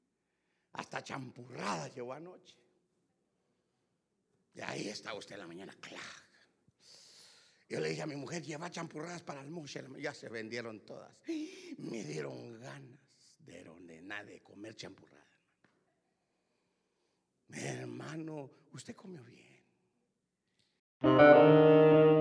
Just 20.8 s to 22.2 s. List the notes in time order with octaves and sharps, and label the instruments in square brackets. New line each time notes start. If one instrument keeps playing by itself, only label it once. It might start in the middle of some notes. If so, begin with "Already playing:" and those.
[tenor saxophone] C3 [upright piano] D#4
[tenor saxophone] D3 [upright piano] D4
[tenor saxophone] D#3 [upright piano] D4
[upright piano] D4
D#4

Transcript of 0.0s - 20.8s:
Hasta champurrada llevó anoche. Y ahí está usted en la mañana, Yo le dije a mi mujer, lleva champurradas para el. Ya se vendieron todas. Me dieron ganas de, nada de comer champurrada. Mi hermano, usted comió bien.